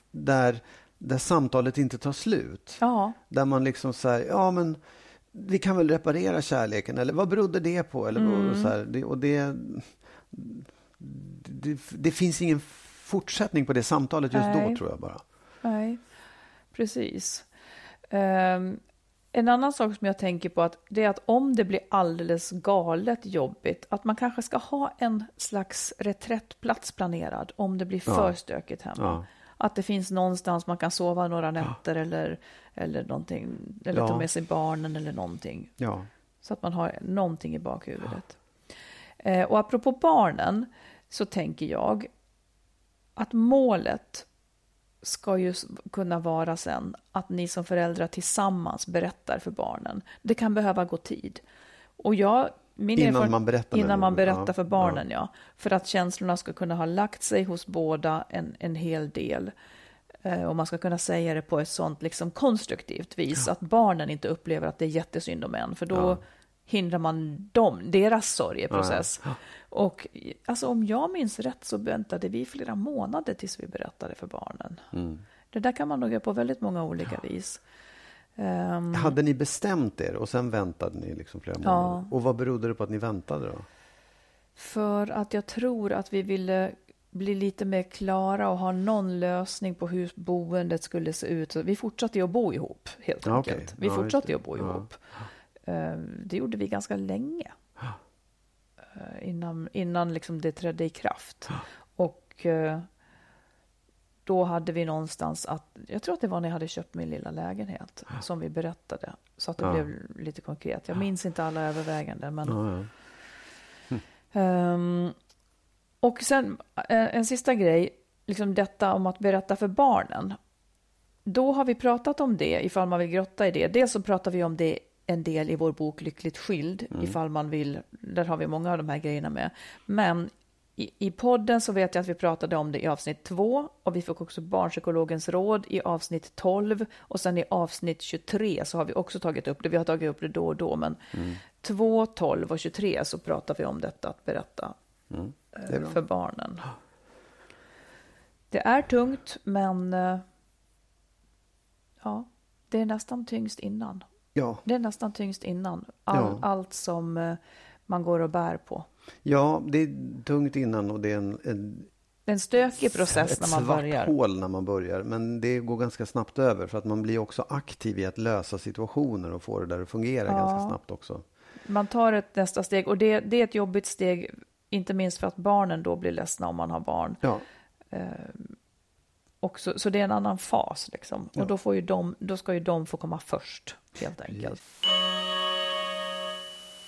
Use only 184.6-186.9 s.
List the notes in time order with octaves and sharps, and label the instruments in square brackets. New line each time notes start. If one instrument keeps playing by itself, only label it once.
[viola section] F#3 C#5 D#5 [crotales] F#7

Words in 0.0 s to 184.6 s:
Där, där samtalet inte tar slut. Ja, Där man liksom säger, ja men vi kan väl reparera kärleken. Eller vad berodde det på? Eller, Mm. så här, det, och det, det, det finns ingen fortsättning på det samtalet just Nej. då tror jag bara. nej, precis. Ehm, en annan sak som jag tänker på att det är att om det blir alldeles galet jobbigt, att man kanske ska ha en slags reträttplats planerad om det blir Ja. för stökigt hemma. Ja. Att det finns någonstans man kan sova några nätter eller, eller någonting, eller Ja. ta med sig barnen eller någonting. Ja. Så att man har någonting i bakhuvudet. Eh, och apropå barnen så tänker jag att målet ska ju kunna vara sen att ni som föräldrar tillsammans berättar för barnen. Det kan behöva gå tid. Och jag, min Innan man berättar Innan man berättar ja, för barnen, ja. För att känslorna ska kunna ha lagt sig hos båda en, en hel del. Eh, Och man ska kunna säga det på ett sånt liksom konstruktivt vis. Att barnen inte upplever att det är jättesynd om en. För då Ja. Hindrar man dem, deras sorgeprocess. Ja, Och alltså, om jag minns rätt så väntade vi flera månader tills vi berättade för barnen. Mm. Det där kan man nog göra på väldigt många olika vis. Ehm, Hade ni bestämt er och sen väntade ni liksom flera Ja. månader? Och vad berodde det på att ni väntade då? För att jag tror att vi ville bli lite mer klara och ha någon lösning på hur boendet skulle se ut. Så vi fortsatte ju att bo ihop helt Ja, enkelt. Vi Ja, just fortsatte ju att bo Ja. ihop. Eh, Det gjorde vi ganska länge. Eh, Innan, innan liksom det trädde i kraft. Och eh, då hade vi någonstans att, jag tror att det var när jag hade köpt min lilla lägenhet som vi berättade. Så att det Ja. blev lite konkret. Jag minns inte alla överväganden men Ja, ja. Ehm, och sen eh, en sista grej, liksom detta om att berätta för barnen. Då har vi pratat om det, ifall man vill grotta i det. Dels så pratar vi om det en del i vår bok Lyckligt skild, ifall man vill. Där har vi många av de här grejerna med. Men i, i podden så vet jag att vi pratade om det i avsnitt två och vi fick också barnpsykologens råd i avsnitt 12 och sen i avsnitt 23 så har vi också tagit upp det. Vi har tagit upp det då och då, men 2, 12 och 23 så pratar vi om detta att berätta Mm. eh, Det för barnen. Det är tungt, men eh, ja, det är nästan tyngst innan. Ja. Det är nästan tyngst innan. All, Ja. Allt som eh, man går och bär på. ja, det är tungt innan och det är en, en en stökig process ett när man svart börjar. hål när man börjar. Men det går ganska snabbt över för att man blir också aktiv i att lösa situationer och få det där att fungera Ja. ganska snabbt också. Man tar ett nästa steg och det, det är ett jobbigt steg, inte minst för att barnen då blir ledsna om man har barn. Ja, Och så, så det är en annan fas liksom. Ja. Och då, får ju de, då ska ju de få komma först, helt enkelt.